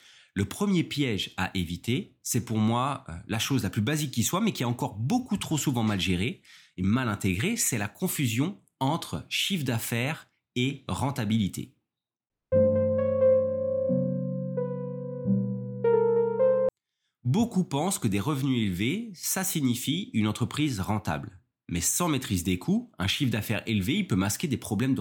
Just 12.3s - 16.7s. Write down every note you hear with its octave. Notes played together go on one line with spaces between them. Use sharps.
G2 E3 A3 D4 C5
C5
C#5
C5
C#3 F#3 B3
B4
B2 G3 A#3
A#4
A4
A#4
C5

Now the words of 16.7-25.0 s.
Beaucoup pensent que des revenus élevés, ça signifie une entreprise rentable. Mais sans maîtrise des coûts, un chiffre d'affaires élevé, il peut masquer des problèmes de